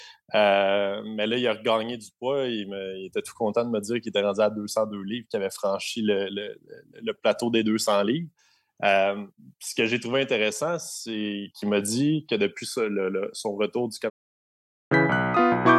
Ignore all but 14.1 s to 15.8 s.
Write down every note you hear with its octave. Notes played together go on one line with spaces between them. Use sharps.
C#3 E3 G6 B6
B1 F#6
B3 F4 D#6
B1
B2 E4 C#6 D6 G6